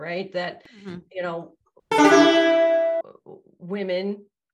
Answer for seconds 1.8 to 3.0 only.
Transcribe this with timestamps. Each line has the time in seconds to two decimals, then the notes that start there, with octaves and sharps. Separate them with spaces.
1.91 A4
1.98 D4
2.04 G4
2.11 E4